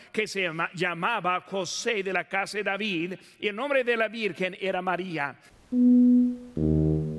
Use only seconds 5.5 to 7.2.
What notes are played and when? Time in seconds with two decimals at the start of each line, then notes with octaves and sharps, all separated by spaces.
5.72 B3
6.56 D#2